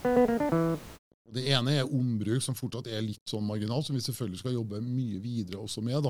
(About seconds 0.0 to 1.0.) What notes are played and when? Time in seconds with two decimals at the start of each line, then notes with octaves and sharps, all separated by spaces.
0.05 B3
0.17 B3
0.28 A#3
0.40 D4
0.52 E3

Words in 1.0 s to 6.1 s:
Det ene er ombruk, som fortsatt er litt sånn marginal, som vi selvfølgelig skal jobbe mye videre også med.